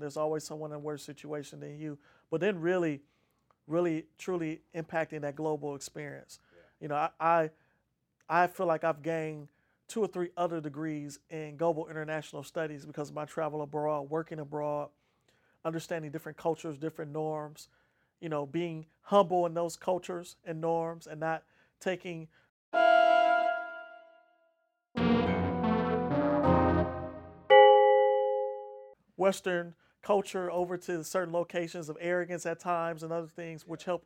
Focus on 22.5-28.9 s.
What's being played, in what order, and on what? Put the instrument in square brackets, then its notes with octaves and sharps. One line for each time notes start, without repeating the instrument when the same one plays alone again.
[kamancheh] E4 F5
[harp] F1 B1 D6 [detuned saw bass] A#3 [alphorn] B3
[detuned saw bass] F#2 [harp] C5 C#7
[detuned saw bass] A3
[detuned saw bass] C#3 [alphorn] D4
[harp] A#1 F2 C#3 [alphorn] C4 [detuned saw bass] D#4
[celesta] G#4 C5 G#5 B6 F#7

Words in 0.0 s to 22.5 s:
There's always someone in a worse situation than you. But then really really truly impacting that global experience. Yeah. you know I, I, I feel like i've gained two or three other degrees in global international studies because of my travel abroad working abroad understanding different cultures different norms you know being humble in those cultures and norms and not taking